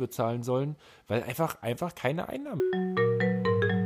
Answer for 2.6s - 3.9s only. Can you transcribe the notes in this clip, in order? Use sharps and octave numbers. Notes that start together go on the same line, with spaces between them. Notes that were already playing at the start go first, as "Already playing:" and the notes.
Already playing: F#4
F#3
A#2 A#4
F#3 B4
G#2 A#4
G#4
F#3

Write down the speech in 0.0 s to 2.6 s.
bezahlen sollen, weil einfach, einfach keine Einnahmen